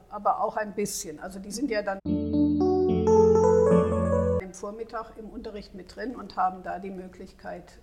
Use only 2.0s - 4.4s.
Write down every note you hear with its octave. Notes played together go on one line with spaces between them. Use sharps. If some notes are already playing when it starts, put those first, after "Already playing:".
F2 F3 A3 D4
D4
F#4
F2 F3 A3
A4
G#4
A4
B4
C#5
F2 F3 A3 D5
C#5
C#5
B4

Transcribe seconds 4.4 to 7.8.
im Vormittag im Unterricht mit drin und haben da die Möglichkeit,